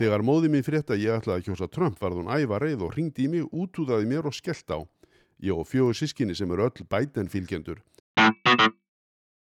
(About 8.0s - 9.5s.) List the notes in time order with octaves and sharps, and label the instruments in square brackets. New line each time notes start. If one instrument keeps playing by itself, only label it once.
[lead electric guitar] A2
B2
A2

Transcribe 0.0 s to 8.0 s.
Þegar móði mín frétta ég ætlaði að kjósa Trump varð hún æfa reið og ringdi í mig, útúðaði mér og skellt á. Og fjögur sískinni sem eru öll Biden fylgjendur.